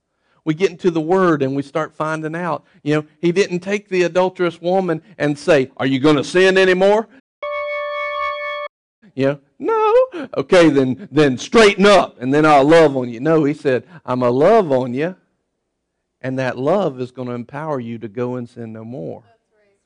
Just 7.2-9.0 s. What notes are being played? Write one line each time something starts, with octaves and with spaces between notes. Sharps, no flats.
D5 C#6